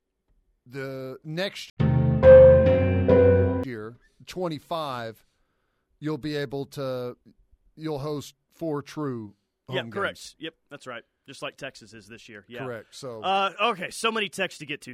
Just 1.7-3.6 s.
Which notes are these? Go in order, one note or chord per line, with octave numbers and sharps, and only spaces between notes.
E2 C3 D#3 A3
E2 C3 D#3 A3 C5
F#2 F#3 C4
F#2 F#3 C4 B4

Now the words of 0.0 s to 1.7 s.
the next